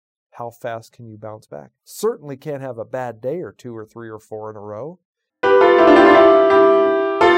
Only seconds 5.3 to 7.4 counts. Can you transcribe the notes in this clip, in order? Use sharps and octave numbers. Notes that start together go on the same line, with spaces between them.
G4 B4
F4 A4
E4 G4
D4 F4
E4 G4
D4 F4
E4 G4
E4 G4
F4 A4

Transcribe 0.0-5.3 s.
How fast can you bounce back? Certainly can't have a bad day or two or three or four in a row.